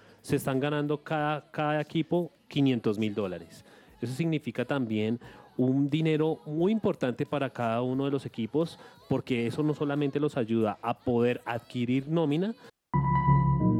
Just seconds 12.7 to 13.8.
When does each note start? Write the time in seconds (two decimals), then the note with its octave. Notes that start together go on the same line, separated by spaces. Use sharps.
12.94 C#2 C#3 F3 B5
13.04 B5
13.15 B5
13.26 C#2 C#3 F3
13.60 A#2 F#3 A#3 D#4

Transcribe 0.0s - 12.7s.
se están ganando cada, cada equipo 500 mil dólares. Eso significa también un dinero muy importante para cada uno de los equipos, porque eso no solamente los ayuda a poder adquirir nómina,